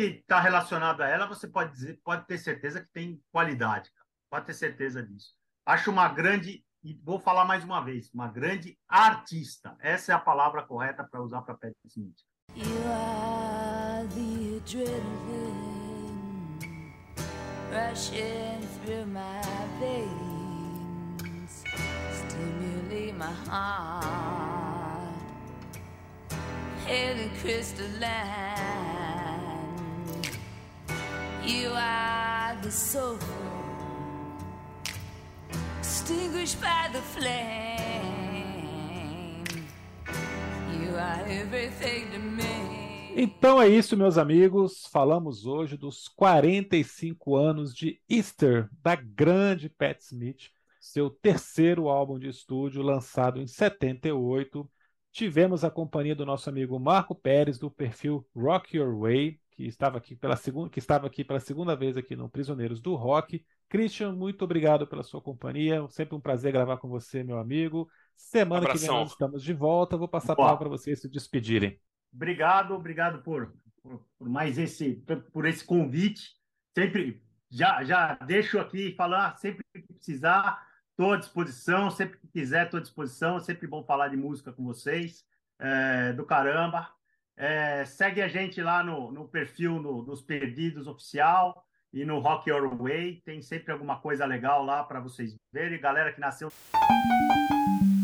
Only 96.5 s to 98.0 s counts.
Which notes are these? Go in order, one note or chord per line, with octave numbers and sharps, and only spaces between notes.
A5
G#5
A#3 G5
A#3
F#5
D4
G5
D4
D4 G#5
G3
G3